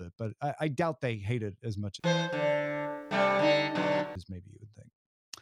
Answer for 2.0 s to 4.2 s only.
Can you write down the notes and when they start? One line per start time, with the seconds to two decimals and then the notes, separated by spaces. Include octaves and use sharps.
2.04 E3 C5
2.33 D3
3.11 C3 G3 A3
3.39 D3 D#4
3.75 B2 D3 F#3